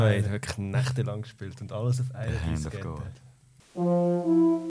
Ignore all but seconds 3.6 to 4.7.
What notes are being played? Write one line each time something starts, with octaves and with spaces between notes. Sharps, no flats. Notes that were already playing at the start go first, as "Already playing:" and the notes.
F3
E4